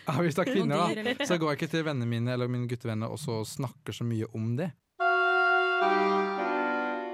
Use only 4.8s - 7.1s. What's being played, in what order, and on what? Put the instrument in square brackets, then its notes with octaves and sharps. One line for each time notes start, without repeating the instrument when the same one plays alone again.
[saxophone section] F#4 F5
G3 D#4 G4
B3 D4 F4 F#4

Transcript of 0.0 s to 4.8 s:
avvist av kvinner, Noen dyr, da. så Så jeg går ikke til vennene mine eller mine guttevenner og så snakker så mye om det.